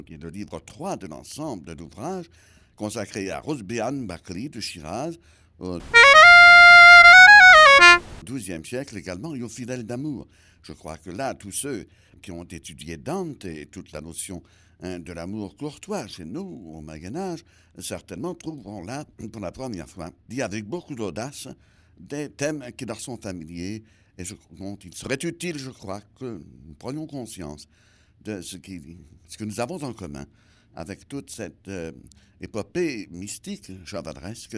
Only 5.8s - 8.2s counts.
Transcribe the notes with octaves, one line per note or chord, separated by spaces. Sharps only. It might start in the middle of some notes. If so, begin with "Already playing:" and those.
A#4
C#5
D#5
F5
F5
F#5
G#5
F#5
D#5
C#5
F4